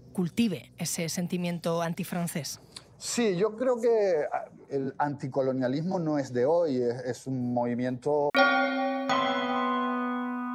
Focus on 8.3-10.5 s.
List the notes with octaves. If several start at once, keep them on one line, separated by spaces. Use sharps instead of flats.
C4 C#5 G5
B3 E5 G5 C6